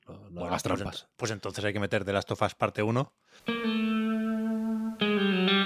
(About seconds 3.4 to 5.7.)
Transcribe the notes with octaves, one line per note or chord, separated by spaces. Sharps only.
A#3
A3
G#3
G3
F#3
G3